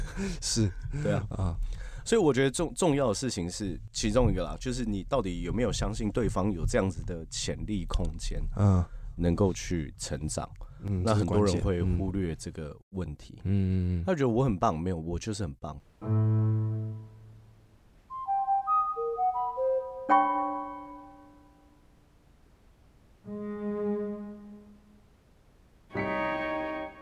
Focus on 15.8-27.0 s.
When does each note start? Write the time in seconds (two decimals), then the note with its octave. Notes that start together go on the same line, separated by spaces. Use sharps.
16.03 A2
18.10 C6
18.27 G5
18.46 G5
18.66 D#6
18.96 A#4
19.17 F#5
19.33 B5
19.56 C5
20.09 D4 C#5 G5 B5 C#6
23.27 G#3
25.95 C2 D#4 C#5 G5 B6 C#7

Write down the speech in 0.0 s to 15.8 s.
是，对啊，啊，所以我觉得重重要的事情是其中一个啦，就是你到底有没有相信对方有这样子的潜力空间，嗯，能够去成长。嗯，那很多人会忽略这个问题。嗯，他觉得我很棒，没有，我就是很棒。